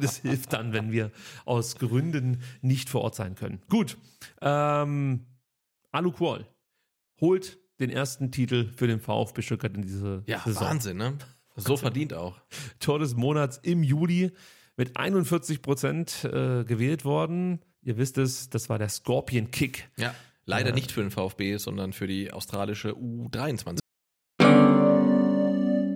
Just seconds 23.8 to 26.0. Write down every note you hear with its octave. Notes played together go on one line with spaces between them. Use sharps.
D3 D#3 G3 B3 C#4 D5